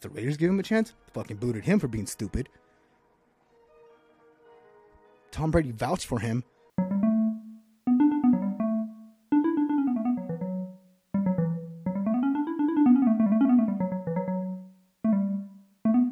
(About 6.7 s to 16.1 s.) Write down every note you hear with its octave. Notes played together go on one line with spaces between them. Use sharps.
F#3
G3
A3
B3
D4
D4
B3
F#3
G3
A3
D4
E4
D4
D4
C#4
B3
A3
B3
F#3
E3
F#3
G3
F#3
E3
F#3
G3
A3
B3
C#4
D4
E4
D4
E4
D4
B3
C#4
B3
A3
A3
G3
A3
C#4
A3
B3
A3
G3
F#3
F#3
E3
F#3
F#3
A3
G3
A3
B3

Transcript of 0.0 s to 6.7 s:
The Raiders gave him a chance. Fucking booted him for being stupid. Tom Brady vouched for him,